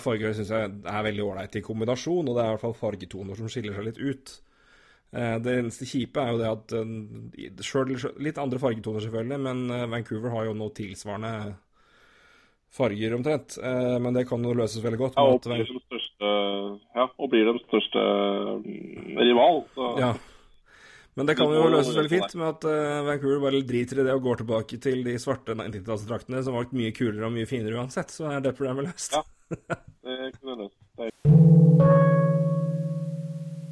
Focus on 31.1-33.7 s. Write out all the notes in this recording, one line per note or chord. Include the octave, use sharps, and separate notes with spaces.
D3 E3
C#5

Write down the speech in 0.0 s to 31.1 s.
farger syns jeg er veldig ålreit i kombinasjon, og det er i hvert fall fargetoner som skiller seg litt ut. Eh, det eneste kjipe er jo det at eh, selv, Litt andre fargetoner, selvfølgelig, men eh, Vancouver har jo nå tilsvarende farger omtrent. Men det kan jo løses veldig godt. Ja, og blir den største, ja, og blir den største mm, rival. Så. Ja. Men det kan jo løses veldig fint med at Vancouver bare driter i det og går tilbake til de svarte 90-tallsdraktene som var mye kulere og mye finere uansett. Så er det problemet løst. Ja. det kunne løst. Det